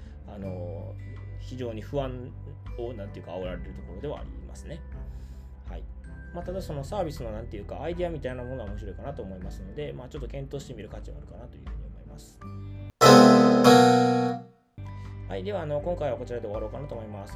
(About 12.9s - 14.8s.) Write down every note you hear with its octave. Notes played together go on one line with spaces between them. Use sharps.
C2 C3 F3 G#3 B3 E5
B2 F#3 A#3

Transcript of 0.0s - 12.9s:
あの非常に不安をなんていうか煽られるところではありますね。はい。まあ、ただそのサービスの何ていうかアイディアみたいなものは面白いかなと思いますので、まあ、ちょっと検討してみる価値はあるかなというふうに思います。